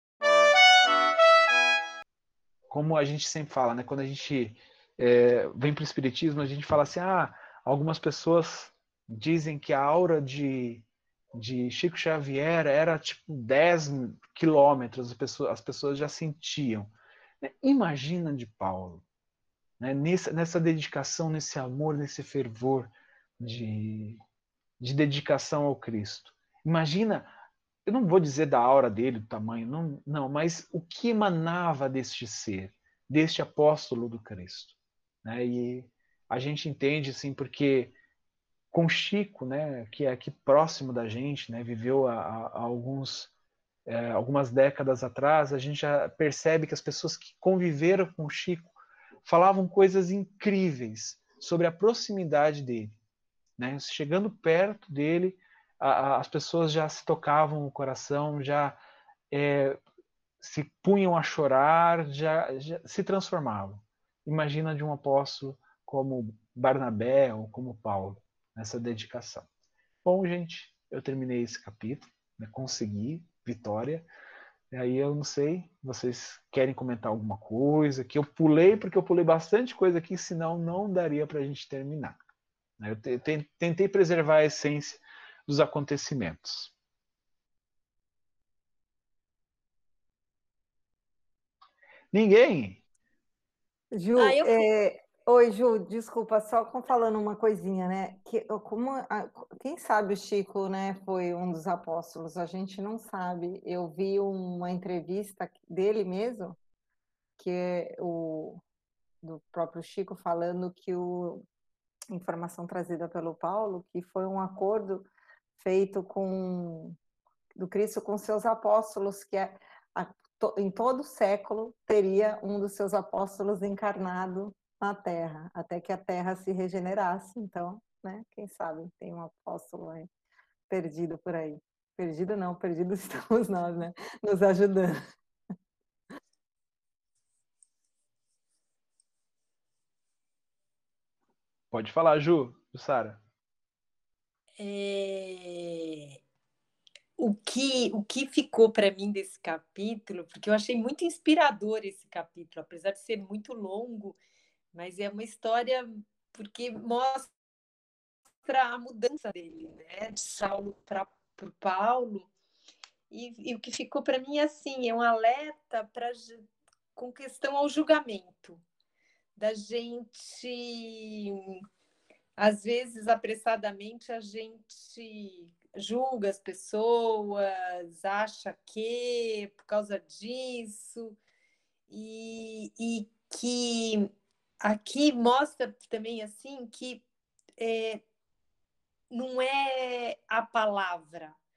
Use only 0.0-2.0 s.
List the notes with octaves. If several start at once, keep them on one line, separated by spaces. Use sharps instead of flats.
A3 E4 D5
F#5
B3 D4 F#4 E5
E5
B3 E4 G#5